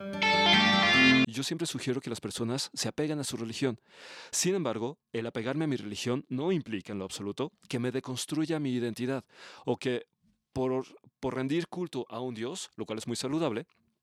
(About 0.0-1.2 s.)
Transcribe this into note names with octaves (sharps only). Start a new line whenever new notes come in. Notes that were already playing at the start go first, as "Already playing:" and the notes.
Already playing: G3
D4
A4
G3
F4
A3 G4
A3
F4
C3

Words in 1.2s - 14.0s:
Yo siempre sugiero que las personas se apeguen a su religión. Sin embargo, el apegarme a mi religión no implica en lo absoluto que me deconstruya mi identidad o que por, por rendir culto a un Dios, lo cual es muy saludable,